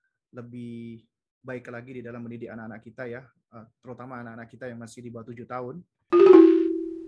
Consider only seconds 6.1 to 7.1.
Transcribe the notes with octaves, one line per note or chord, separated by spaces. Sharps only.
F4
G4
F#4
E4